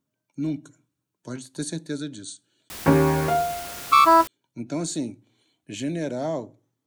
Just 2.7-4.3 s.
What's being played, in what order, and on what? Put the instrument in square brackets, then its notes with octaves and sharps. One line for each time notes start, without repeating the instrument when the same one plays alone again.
[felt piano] D#2 C#4 G4
F5
[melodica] C#6 D6 E6
E4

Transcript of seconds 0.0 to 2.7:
Nunca. Pode ter certeza disso.